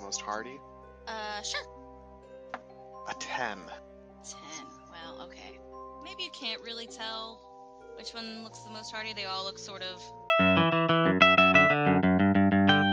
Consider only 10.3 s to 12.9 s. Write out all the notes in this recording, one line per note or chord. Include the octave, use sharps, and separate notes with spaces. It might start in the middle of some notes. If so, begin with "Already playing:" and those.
Already playing: E5
F#2
E3
E3
E3
F#2
F#2 E5
F#2 E5
D3 E5
D3
F#2
F#2
G2
G2
G2
D3 G5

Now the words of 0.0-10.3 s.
most hardy? Uh, sure. A 10. Ten. Well, okay. Maybe you can't really tell which one looks the most hardy. They all look sort of